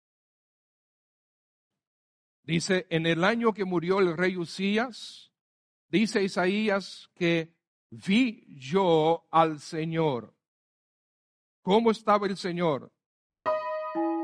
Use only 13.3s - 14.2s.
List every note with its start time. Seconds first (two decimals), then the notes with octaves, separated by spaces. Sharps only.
13.46 D#5 B5 D#6
13.95 E4 G#5